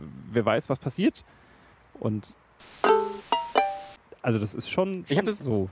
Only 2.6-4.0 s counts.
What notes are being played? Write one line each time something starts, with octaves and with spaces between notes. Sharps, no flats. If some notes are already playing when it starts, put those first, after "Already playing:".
G#3 G4 A4
E5 A#5
D5 G5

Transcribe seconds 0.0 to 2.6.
wer weiß, was passiert. Und